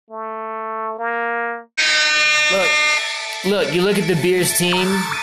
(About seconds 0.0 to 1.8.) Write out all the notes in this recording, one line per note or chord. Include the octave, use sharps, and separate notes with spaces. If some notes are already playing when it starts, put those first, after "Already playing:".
A3
A#3